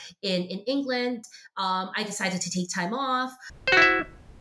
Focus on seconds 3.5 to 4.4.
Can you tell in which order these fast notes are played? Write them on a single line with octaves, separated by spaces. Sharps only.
C5 F#4 E4 E5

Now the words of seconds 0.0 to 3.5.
in in England, um, I decided to take time off.